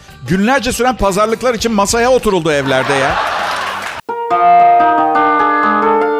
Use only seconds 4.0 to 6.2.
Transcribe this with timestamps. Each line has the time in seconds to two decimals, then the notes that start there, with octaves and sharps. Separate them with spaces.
4.09 A#4
4.30 F3
4.60 D#5
4.80 D#4
4.98 D#3
5.15 D4
5.39 G#4
5.63 G#3
5.82 A4
6.01 F5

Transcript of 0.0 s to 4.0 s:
Günlerce süren pazarlıklar için masaya oturuldu evlerde ya.